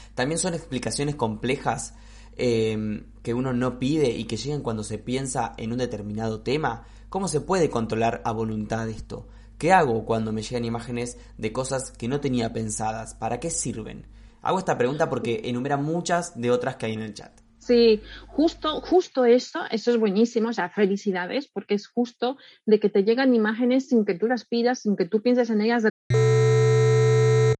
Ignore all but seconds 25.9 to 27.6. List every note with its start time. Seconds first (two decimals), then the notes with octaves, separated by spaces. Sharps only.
26.10 B2 A4